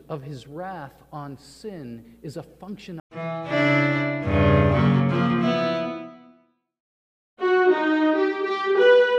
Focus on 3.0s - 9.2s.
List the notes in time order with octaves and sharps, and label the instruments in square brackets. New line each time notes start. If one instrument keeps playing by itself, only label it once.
[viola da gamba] E3
C#3 D4 E4
E2 G2 C#3
C#3 F#3 A#3
F3 A#3 C4
B3 E4
[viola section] F#4
D#4
G4
G4
B4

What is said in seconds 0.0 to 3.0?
of his wrath on sin is a function